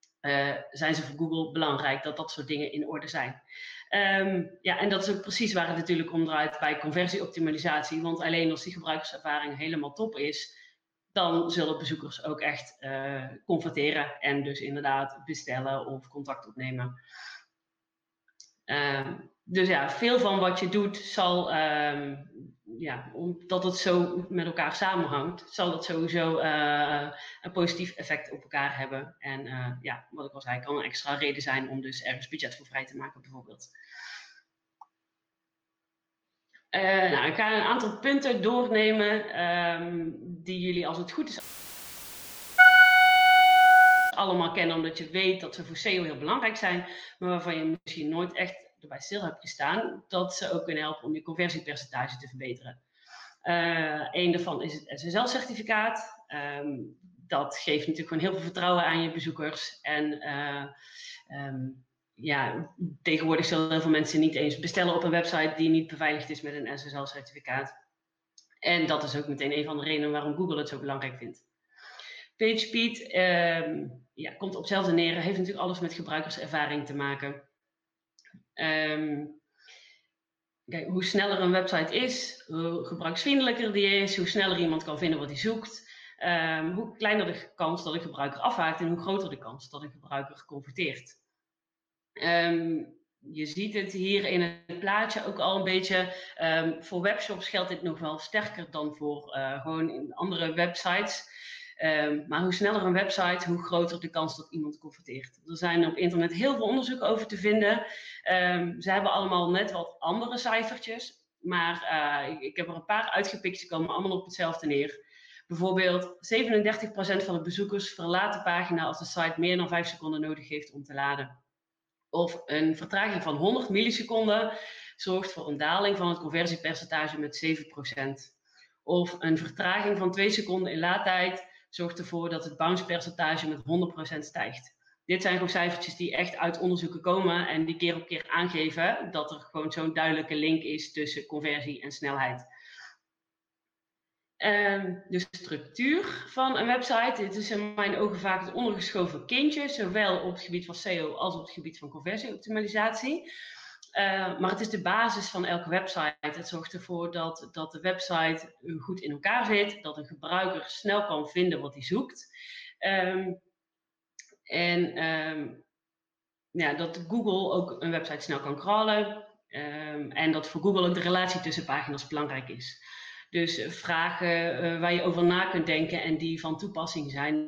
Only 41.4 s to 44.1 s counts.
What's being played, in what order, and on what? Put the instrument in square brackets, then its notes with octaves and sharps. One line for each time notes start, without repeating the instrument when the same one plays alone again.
[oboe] F#5